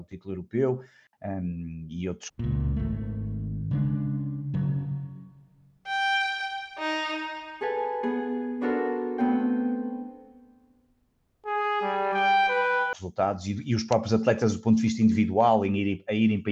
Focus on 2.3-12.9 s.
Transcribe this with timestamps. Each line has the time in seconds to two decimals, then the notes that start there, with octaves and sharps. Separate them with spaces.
2.39 C#2 A#2
2.76 G#1 A3
3.71 C#3 G#3 D4
4.54 C#3 F#3
5.87 G5
6.78 D#4
7.61 G#4 A4 B4 G#5
8.03 B3 G#4
8.61 B3 D4 F#4 A4 A#4 C5
9.18 A3 B3 C4 C5 G5
11.46 G#4
11.82 G3
12.13 G5
12.48 B4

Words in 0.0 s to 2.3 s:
título europeu um, e outros